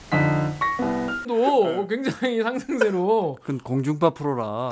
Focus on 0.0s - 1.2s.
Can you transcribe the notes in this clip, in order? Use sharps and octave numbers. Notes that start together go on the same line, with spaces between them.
F2 D3 D#4 B6
C#6 A#6
C2 B3
F6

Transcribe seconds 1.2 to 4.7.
굉장히 상승세로 그건 공중파 프로라.